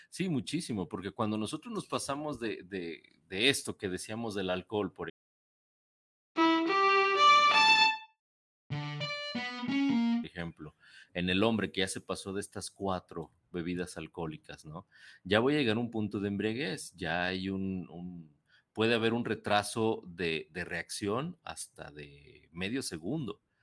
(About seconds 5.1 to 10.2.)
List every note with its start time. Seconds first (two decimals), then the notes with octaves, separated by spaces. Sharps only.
6.37 E4
6.68 G4
7.16 D5
7.53 A5
8.71 D3
9.01 D5
9.35 B3
9.69 C#4
9.90 A#3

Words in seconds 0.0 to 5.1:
Sí, muchísimo, porque cuando nosotros nos pasamos de, de, esto que decíamos del alcohol, por